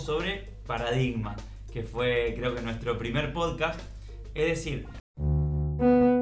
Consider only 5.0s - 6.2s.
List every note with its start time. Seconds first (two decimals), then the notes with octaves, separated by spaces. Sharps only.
5.19 D2
5.81 B3